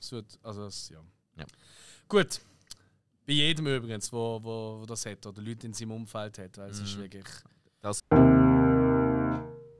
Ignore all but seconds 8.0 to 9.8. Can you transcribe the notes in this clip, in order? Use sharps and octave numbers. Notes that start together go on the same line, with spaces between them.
D#2 C3